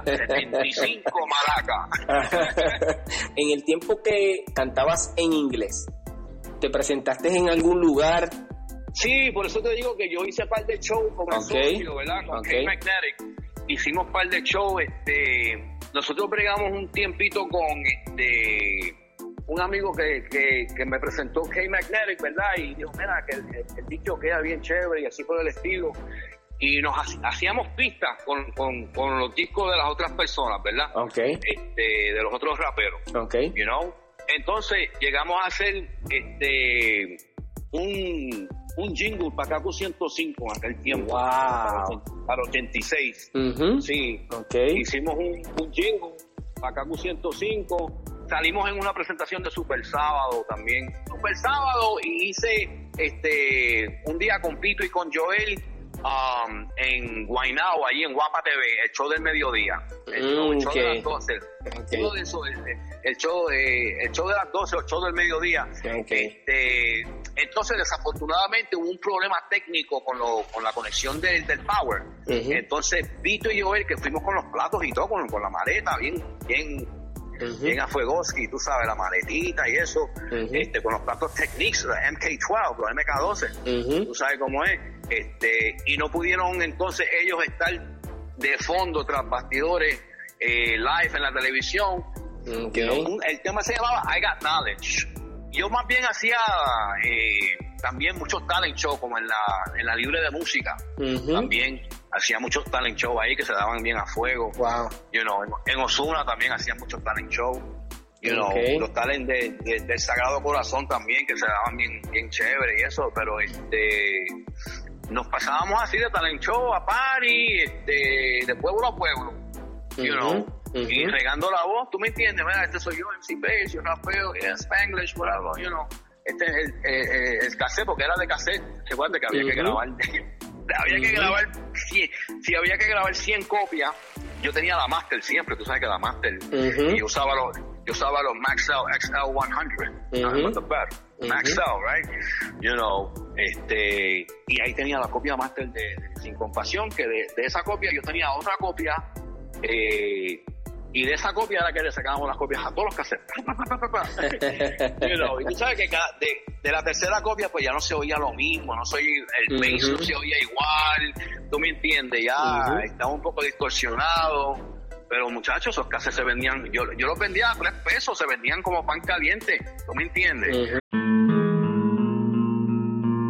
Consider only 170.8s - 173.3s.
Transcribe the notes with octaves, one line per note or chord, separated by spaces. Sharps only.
A2 A3
E3 G#3
A2
A#2
A#2
A#2
A#2